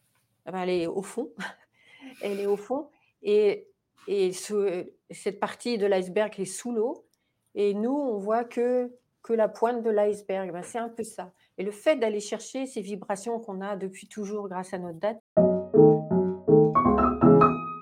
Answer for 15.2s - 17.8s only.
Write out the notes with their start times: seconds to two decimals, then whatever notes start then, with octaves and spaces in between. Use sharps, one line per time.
15.37 F#2 D#5
15.74 D#3 A3
16.11 F#2
16.48 D#3 A3
16.75 C#6
16.85 C#2 C6
16.98 E6
17.03 D#6
17.21 C#3 E3 G#3 E6
17.41 D#6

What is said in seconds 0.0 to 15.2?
elle est au fond. elle est au fond. Et, et cette partie de l'iceberg est sous l'eau. Et nous, on voit que, que la pointe de l'iceberg. Ben, c'est un peu ça. Et le fait d'aller chercher ces vibrations qu'on a depuis toujours grâce à notre date